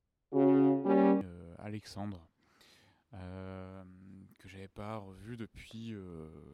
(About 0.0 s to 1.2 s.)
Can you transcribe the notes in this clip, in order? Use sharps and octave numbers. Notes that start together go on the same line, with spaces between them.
C#3 F#4
G3 A#3 C#4